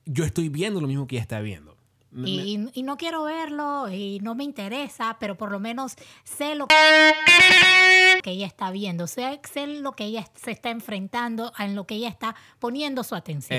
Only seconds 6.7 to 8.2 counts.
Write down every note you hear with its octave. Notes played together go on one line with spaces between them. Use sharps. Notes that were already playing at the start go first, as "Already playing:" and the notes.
Already playing: D#4
F4
F#4
F#4
F4
F#4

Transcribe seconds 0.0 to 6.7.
yo estoy viendo lo mismo que ella está viendo. Y, y, no quiero verlo y no me interesa, pero por lo menos sé lo